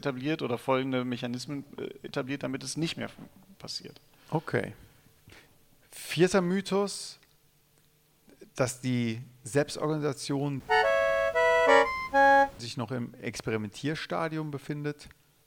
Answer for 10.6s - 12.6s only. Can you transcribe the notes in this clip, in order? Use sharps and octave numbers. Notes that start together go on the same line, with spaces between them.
A4 F#5 A#5
C#5 E5
B4 E5
C#4 A#4 D5 B5 C#6
C6
C#4 G#5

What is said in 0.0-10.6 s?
etabliert oder folgende Mechanismen äh, etabliert, damit es nicht mehr passiert. Okay. Vierter Mythos, dass die Selbstorganisation